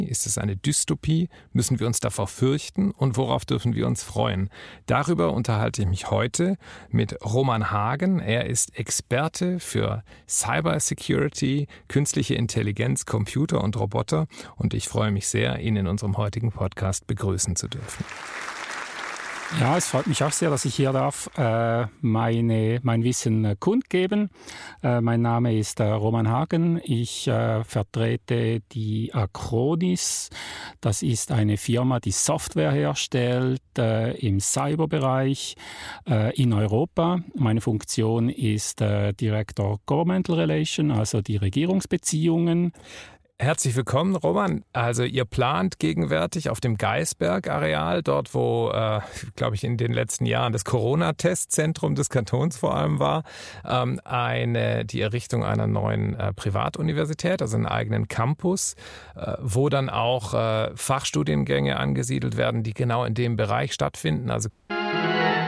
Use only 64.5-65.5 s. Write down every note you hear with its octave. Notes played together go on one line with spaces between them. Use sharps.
G#3 F4
E3 F4
F#4
G#3 B4
A#4
A4